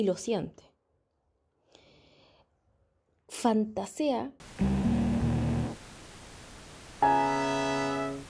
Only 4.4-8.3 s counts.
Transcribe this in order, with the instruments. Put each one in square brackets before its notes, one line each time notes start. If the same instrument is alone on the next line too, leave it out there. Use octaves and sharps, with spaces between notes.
[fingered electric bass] C#2 G3
C#2 A2 G3 A#3
D2 A#2 D#3
[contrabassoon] C#3 [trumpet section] B3 E5 [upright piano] G#5 [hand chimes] A#5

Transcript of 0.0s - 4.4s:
lo siente. Fantasea